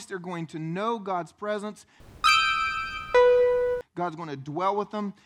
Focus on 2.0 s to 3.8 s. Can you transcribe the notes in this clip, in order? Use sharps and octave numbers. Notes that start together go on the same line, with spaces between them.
D#6 E6 G6 D7
B4